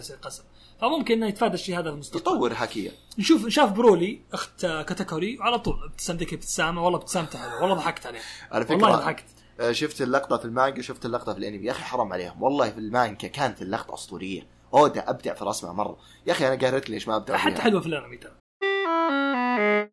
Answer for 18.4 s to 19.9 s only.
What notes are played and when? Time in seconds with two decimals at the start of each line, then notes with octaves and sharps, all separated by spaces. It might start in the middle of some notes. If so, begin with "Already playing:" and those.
18.62 G4
18.86 E4
19.09 C#4
19.34 B3
19.57 G#3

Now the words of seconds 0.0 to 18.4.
يصير قزم. فممكن إنه يتفادى الشيء هذا في المستقبل. يطور هاكيه نشوف شاف برولي أخت آه، كاتاكوري وعلى طول. ابتسام ذيك ابتسامة؟ والله ابتسامته حلوة والله ضحكت عليه. على فكرة والله ضحكت. آه، شفت اللقطة في المانجا شفت اللقطة في الأنمي. يا أخي حرام عليهم. والله في المانجا كانت اللقطة أسطورية. أودا أبدع في رسمها مرة. يا أخي أنا قهرت ليش ما أبدع حتى. حلوة في الأنمي ترى.